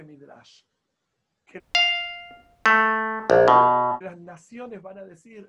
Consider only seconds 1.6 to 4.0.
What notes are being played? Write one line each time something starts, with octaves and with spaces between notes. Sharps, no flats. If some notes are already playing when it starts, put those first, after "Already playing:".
F5
A3
A#1
B2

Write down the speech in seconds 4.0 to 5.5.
las naciones van a decir,